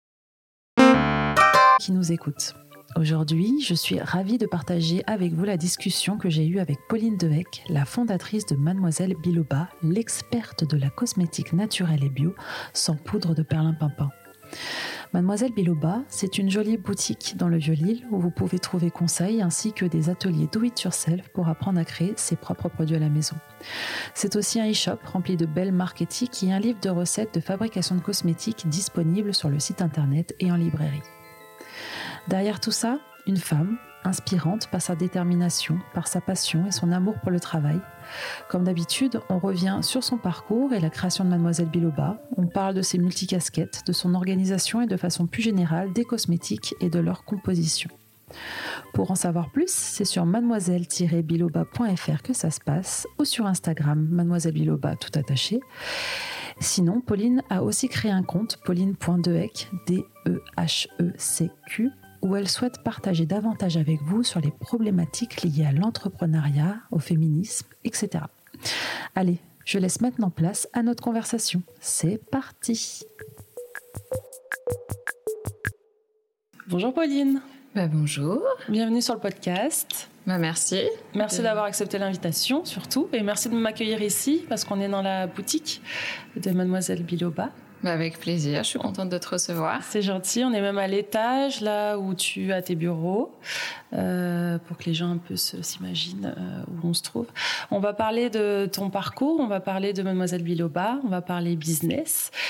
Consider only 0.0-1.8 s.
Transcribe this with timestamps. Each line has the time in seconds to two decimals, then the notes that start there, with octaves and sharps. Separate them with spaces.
0.77 A#3 C4
0.94 D2
1.37 D#5 G5 D6 E6 F#6
1.54 C5 D5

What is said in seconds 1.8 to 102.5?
qui nous écoutent. Aujourd'hui, je suis ravie de partager avec vous la discussion que j'ai eue avec Pauline Dehec, la fondatrice de Mademoiselle Biloba, l'experte de la cosmétique naturelle et bio, sans poudre de perlimpinpin. Mademoiselle Biloba, c'est une jolie boutique dans le Vieux-Lille où vous pouvez trouver conseils ainsi que des ateliers do-it-yourself pour apprendre à créer ses propres produits à la maison. C'est aussi un e-shop rempli de belles marques et un livre de recettes de fabrication de cosmétiques disponible sur le site internet et en librairie. Derrière tout ça, une femme, inspirante par sa détermination, par sa passion et son amour pour le travail. Comme d'habitude, on revient sur son parcours et la création de Mademoiselle Biloba. On parle de ses multicasquettes, de son organisation et de façon plus générale des cosmétiques et de leur composition. Pour en savoir plus, c'est sur mademoiselle-biloba.fr que ça se passe ou sur Instagram mademoiselle biloba tout attaché. Sinon, Pauline a aussi créé un compte pauline.dehec D-E-H-E-C-Q où elle souhaite partager davantage avec vous sur les problématiques liées à l'entrepreneuriat, au féminisme, etc. Allez, je laisse maintenant place à notre conversation. C'est parti Bonjour Pauline. Bah, bonjour. Bienvenue sur le podcast. Bah, merci. Merci d'avoir accepté l'invitation surtout et merci de m'accueillir ici parce qu'on est dans la boutique de mademoiselle Biloba. Bah avec plaisir, je suis contente de te recevoir. C'est gentil, on est même à l'étage, là où tu as tes bureaux, euh, pour que les gens un peu s'imaginent euh, où on se trouve. On va parler de ton parcours, on va parler de Mademoiselle Biloba, on va parler business,